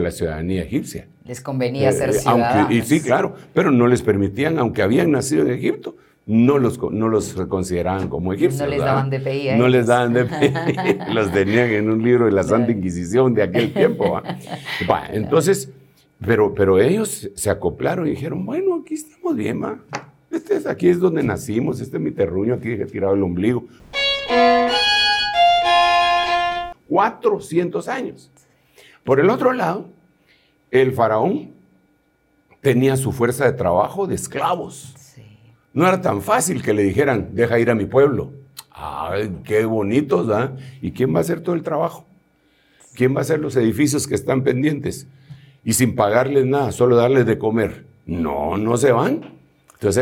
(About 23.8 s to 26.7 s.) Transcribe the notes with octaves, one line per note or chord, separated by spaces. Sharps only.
C#5
B3 F4
G#5 F#6
F5
F4 G#5
F4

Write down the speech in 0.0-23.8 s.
la ciudadanía egipcia. Les convenía ser eh, ciudadanos. y sí, claro, pero no les permitían, aunque habían nacido en Egipto, no los, no los consideraban como egipcios. No les daban DPI. No les daban DPI. los tenían en un libro de la Santa Inquisición de aquel tiempo. entonces, pero, pero ellos se acoplaron y dijeron, bueno, aquí estamos bien. Este es, aquí es donde nacimos, este es mi terruño, aquí he tirado el ombligo.